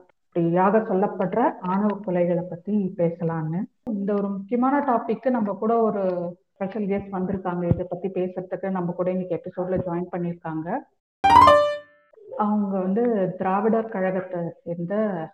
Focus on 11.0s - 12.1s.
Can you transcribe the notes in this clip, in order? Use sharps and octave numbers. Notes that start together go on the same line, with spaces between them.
G5
A#5
B5
C6
D5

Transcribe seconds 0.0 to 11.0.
அப்படியாக சொல்லப்படுற ஆணவ கொலைகளை பத்தி பேசலான்னு இந்த ஒரு முக்கியமான டாபிக்கு நம்ம கூட ஒரு ஸ்பெஷல் கெஸ்ட் வந்திருக்காங்க. இதை பத்தி பேசுறதுக்கு நம்ம கூட இன்னைக்கு எபிசோட்ல ஜாயின் பண்ணியிருக்காங்க.